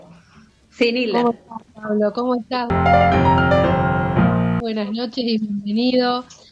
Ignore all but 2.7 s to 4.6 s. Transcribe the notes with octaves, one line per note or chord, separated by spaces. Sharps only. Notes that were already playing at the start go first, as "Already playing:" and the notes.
Already playing: F1 F2 C3
F5
D5
F5
G1 F2 C3 G5
A#5
F6
D5
G1 F2 C3 C5
A#1 A#2 F3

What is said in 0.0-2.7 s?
Sí, Nilda. ¿Cómo estás, Pablo? ¿Cómo estás?